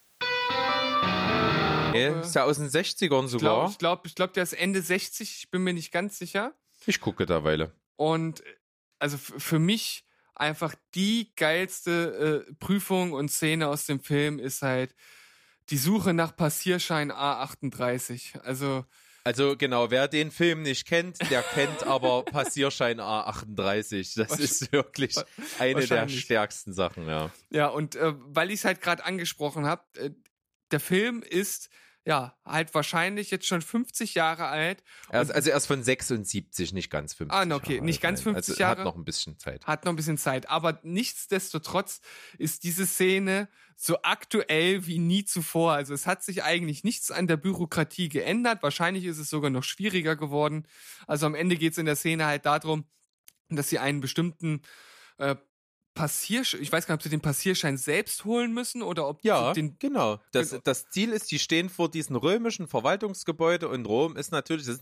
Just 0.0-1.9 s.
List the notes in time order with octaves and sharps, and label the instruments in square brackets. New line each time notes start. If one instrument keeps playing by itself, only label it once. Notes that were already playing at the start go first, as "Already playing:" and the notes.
[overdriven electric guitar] B4
C4
D5
F#3 D#4
E2 A3
D#3 G3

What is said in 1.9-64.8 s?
Nee, ist ja aus den 60ern sogar. Ich glaube, ich glaube, ich glaub, der ist Ende 60, ich bin mir nicht ganz sicher. Ich gucke da Weile. Und also für mich einfach die geilste äh, Prüfung und Szene aus dem Film ist halt die Suche nach Passierschein A38. Also Also genau, wer den Film nicht kennt, der kennt aber Passierschein A38. Das ist wirklich eine der stärksten Sachen, ja. ja, und äh, weil ich es halt gerade angesprochen habe, äh, der Film ist ja halt wahrscheinlich jetzt schon 50 Jahre alt, Also, also erst von 76, nicht ganz 50. Ah, okay, Jahre nicht ganz nein. 50 also Jahre. Hat noch ein bisschen Zeit. hat noch ein bisschen Zeit. Aber nichtsdestotrotz ist diese Szene so aktuell wie nie zuvor. Also es hat sich eigentlich nichts an der Bürokratie geändert. Wahrscheinlich ist es sogar noch schwieriger geworden. Also am Ende geht es in der Szene halt darum, dass sie einen bestimmten äh, Passierschein, ich weiß gar nicht, ob sie den Passierschein selbst holen müssen oder ob Ja, den genau. Das, Genau. das Ziel ist, die stehen vor diesem römischen Verwaltungsgebäude und Rom ist natürlich, das ist